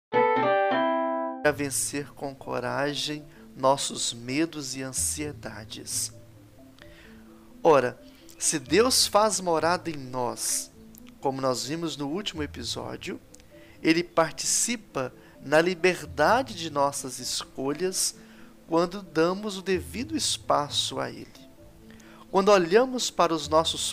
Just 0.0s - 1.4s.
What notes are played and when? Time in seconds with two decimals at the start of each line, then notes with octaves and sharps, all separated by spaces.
0.13 B3 A4
0.36 C4
0.43 D4 G4
0.71 C4 E4